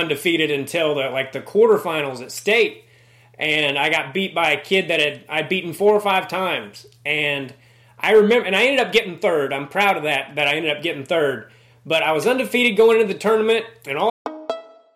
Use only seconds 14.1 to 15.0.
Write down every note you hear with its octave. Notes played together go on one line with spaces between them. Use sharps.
D#4
E5